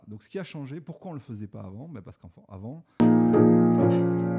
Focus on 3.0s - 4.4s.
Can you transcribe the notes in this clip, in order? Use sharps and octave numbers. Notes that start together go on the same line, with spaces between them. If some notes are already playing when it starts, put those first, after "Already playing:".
Already playing: A#2 F3 A#3 D#4 G#4
A#2 F3 A#3 D#4 G#4
A#2 F3 A#3 C#4